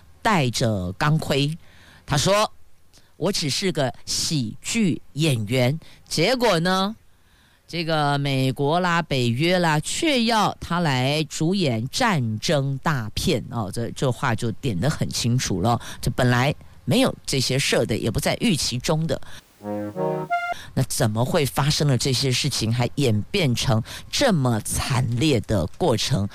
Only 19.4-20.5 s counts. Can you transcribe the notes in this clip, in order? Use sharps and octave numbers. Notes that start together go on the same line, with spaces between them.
G#2
D#3 F#3
F5